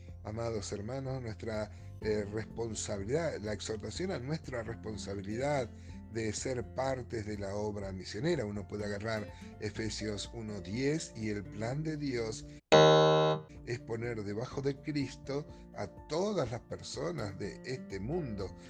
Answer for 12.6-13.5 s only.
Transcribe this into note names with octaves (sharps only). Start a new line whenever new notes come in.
D#2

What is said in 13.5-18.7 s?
es poner debajo de Cristo a todas las personas de este mundo,